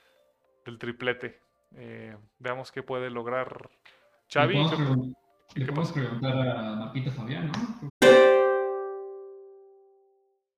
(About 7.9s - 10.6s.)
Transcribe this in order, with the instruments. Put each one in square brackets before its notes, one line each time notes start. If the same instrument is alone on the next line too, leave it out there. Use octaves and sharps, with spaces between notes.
[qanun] G4 C5 D5